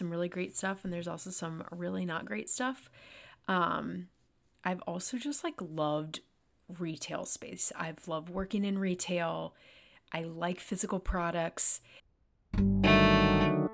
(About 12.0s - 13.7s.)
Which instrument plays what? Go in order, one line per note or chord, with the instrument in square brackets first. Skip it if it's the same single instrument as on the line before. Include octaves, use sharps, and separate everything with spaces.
[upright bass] G1 G3
[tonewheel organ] D3 D#3 F#3 [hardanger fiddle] A3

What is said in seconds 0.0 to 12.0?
some really great stuff, and there's also some really not great stuff. Um, I've also just like loved retail space. I've loved working in retail. I like physical products,